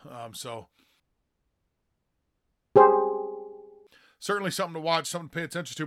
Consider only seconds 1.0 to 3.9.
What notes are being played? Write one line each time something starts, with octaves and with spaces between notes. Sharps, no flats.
G4 G#4 C5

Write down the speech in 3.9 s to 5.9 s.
certainly something to watch, something to pay attention to.